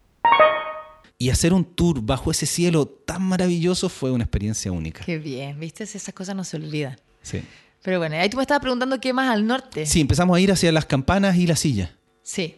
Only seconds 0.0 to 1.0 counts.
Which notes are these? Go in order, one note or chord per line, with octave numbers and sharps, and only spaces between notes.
A#5
C#6
D#5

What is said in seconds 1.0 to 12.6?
Y hacer un tour bajo ese cielo tan maravilloso fue una experiencia única. Qué bien, ¿viste? Esas cosas no se olvidan. Sí. Pero bueno, ahí tú me estabas preguntando qué más al norte. Sí, empezamos a ir hacia las campanas y la silla Sí.